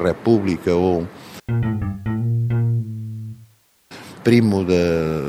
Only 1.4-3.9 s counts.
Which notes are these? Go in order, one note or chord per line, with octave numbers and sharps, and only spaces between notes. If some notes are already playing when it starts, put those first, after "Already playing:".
A#2
A2
G#2
G2
A2
A#2
A#2
A2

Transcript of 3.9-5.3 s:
primo